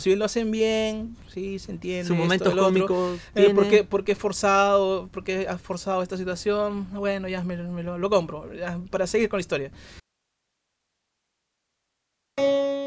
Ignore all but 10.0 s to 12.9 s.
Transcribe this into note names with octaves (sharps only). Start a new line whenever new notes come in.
C#4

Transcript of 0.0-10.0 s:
Si bien lo hacen bien, sí, se entiende. Sus momentos cómicos. Eh. ¿por, qué, por qué forzado? ¿Por qué has forzado esta situación? Bueno, ya me, me lo, lo compro. ya, para seguir con la historia.